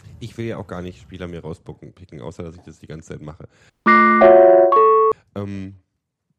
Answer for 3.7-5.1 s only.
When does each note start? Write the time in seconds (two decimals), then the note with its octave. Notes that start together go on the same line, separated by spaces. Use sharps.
3.86 A3 F4 D6 F#6 A#6 C7
4.21 F4 F#4 C#5 E5 F#5
4.72 A4 C#6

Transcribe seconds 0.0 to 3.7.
Ich will ja auch gar nicht Spieler mir rauspucken, picken, außer dass ich das die ganze Zeit mache.